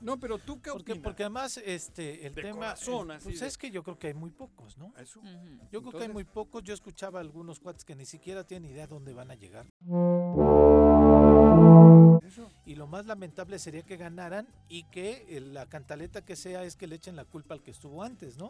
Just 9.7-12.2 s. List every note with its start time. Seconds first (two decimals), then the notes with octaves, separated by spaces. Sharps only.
9.84 F3
10.36 D2 A3
11.52 E3